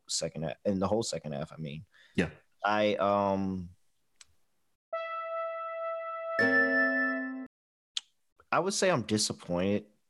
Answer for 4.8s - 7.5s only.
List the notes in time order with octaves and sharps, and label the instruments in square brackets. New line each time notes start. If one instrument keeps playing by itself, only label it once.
[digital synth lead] E5
[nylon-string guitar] C4 A#4 C#5 [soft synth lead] A6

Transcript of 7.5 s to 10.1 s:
I would say I'm disappointed